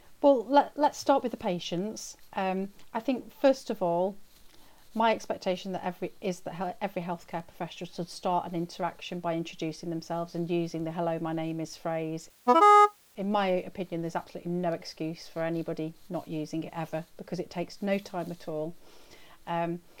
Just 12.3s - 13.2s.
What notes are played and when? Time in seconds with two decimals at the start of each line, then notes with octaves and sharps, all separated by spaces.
12.48 B3
12.54 E4
12.61 G#4